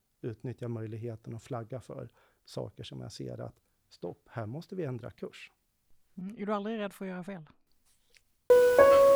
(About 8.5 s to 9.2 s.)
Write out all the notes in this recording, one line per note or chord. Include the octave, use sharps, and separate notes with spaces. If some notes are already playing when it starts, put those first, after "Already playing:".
Already playing: B4
C#5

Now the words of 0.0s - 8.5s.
utnyttja möjligheten att flagga för saker som jag ser att stopp, här måste vi ändra kurs. Mm. Är du aldrig rädd för att göra fel?